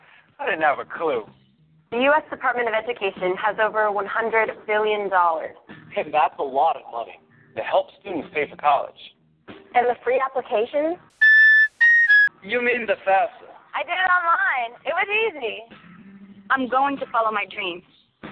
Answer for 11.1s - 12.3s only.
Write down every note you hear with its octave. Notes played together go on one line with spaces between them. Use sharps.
A6
A#6
G#6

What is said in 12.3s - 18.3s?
You mean the FAFSA? I did it online. It was easy. I'm going to follow my dreams.